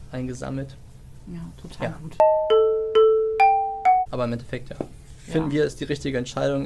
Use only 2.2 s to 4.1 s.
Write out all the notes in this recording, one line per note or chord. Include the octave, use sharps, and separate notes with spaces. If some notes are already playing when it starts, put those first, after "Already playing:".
Already playing: D#5 A5
A4
A4
G5
F#5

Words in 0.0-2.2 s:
eingesammelt. Ja, total ja, gut.